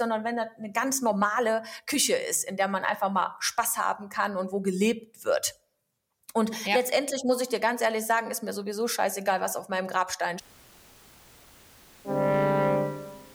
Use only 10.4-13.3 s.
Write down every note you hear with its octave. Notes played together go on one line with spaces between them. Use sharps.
D3 G3 G#3 C4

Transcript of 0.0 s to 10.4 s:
sondern wenn da eine ganz normale Küche ist, in der man einfach mal Spaß haben kann und wo gelebt wird. Und ja. letztendlich muss ich dir ganz ehrlich sagen, ist mir sowieso scheißegal, was auf meinem Grabstein